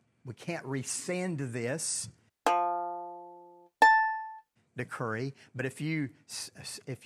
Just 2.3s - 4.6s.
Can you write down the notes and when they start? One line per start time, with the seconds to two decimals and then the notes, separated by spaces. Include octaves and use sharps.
2.46 F3
3.82 A5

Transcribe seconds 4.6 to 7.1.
decree. But if you, if